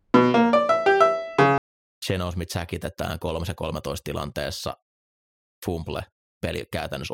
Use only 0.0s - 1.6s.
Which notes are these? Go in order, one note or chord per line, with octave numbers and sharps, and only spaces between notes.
B2
A#3
D5
E5
G4
E5
C#3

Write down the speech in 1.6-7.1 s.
Geno Smith säkitetään 3-13 tilanteessa fumble peli käytännössä